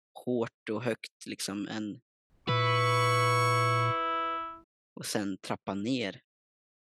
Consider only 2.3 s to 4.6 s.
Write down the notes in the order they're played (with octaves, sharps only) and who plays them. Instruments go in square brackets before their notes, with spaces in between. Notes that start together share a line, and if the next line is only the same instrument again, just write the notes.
[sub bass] A#2 [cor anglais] E4 [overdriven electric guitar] B4 [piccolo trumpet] C#6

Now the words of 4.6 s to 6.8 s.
och sen trappa ner.